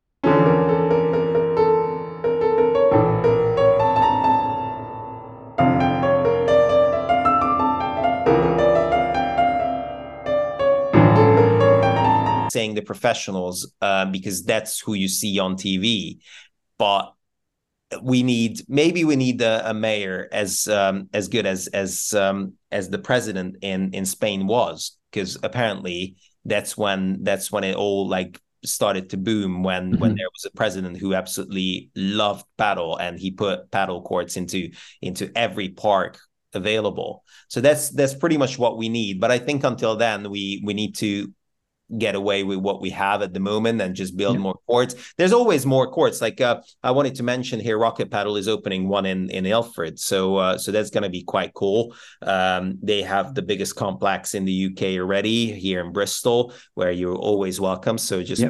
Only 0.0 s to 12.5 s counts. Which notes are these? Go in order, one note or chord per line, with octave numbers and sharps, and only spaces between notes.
E2 D3 F3 C#4 A4
A#4
A4
A#4
A#4
A#4
A4
A#4
A4
A#4
C#5
A#1 A2 E3 A4
A#4
C#5
A5
A5
A#5
A5
F1 F2 D3 F5
G5
C#5
A#4
D5
D5
E5
F5
E6
D6
A5
G5
E5
F5
C#2 C#3 E3 A#4
A#4
D5
E5
F5
G5
F5
E5
D5
C#5
A1 G2 D3 F3 C#4
A4
A#4
C#5
G5
A#5
A5
A#5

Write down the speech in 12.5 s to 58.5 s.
saying the professionals uh, because that's who you see on TV. But we need maybe we need a, a mayor as um, as good as as um, as the president in in Spain was because apparently that's when that's when it all like started to boom when mm-hmm. when there was a president who absolutely loved padel and he put padel courts into into every park available. So that's that's pretty much what we need. But i think until then we we need to get away with what we have at the moment and just build yeah. more courts. There's always more courts. Like uh, I wanted to mention here, Rocket Padel is opening one in in Ilford, so uh, so that's going to be quite cool. Um, they have the biggest complex in the UK already here in Bristol, where you're always welcome. So just yep.